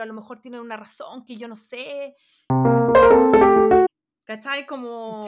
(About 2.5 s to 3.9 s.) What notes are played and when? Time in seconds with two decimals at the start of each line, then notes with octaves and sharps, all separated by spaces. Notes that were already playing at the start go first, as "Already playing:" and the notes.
Already playing: C3
2.65 A#3
2.88 A#3
2.95 C5
3.03 A#4
3.10 C4 A4
3.33 A3 A4
3.41 G4
3.56 A3
3.71 F#4